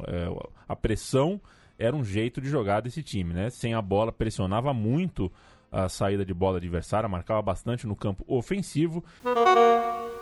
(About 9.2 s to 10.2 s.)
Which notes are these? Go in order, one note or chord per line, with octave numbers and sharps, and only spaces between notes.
B3
A#3
F#4
A#3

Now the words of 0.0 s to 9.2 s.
É, a pressão era um jeito de jogar desse time, né? Sem a bola, pressionava muito a saída de bola adversária, marcava bastante no campo ofensivo.